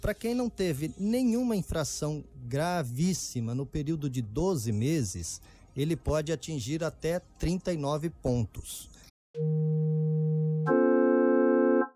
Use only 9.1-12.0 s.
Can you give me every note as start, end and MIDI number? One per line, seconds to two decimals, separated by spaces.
9.36 10.68 51
10.68 11.81 59
10.68 11.81 61
10.68 11.81 65
10.68 11.81 69
10.68 11.81 72